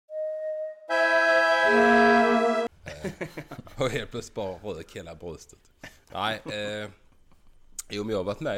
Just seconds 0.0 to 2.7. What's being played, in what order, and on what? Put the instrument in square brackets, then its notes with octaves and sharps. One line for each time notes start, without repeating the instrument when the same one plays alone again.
[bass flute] D#5
[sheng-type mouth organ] E4 G#5 G6 [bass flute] C5 [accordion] E5
[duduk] A#3 [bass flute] G#4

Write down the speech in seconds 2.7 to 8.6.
Eh, och helt plötsligt bara rök hela bröstet. Nej, eh, jo men jag har varit med